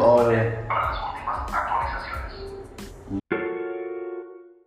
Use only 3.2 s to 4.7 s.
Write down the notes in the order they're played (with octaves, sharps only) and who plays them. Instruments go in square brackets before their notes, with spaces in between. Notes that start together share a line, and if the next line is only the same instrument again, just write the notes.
[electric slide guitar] F4 F#4 A4 A#4 C#5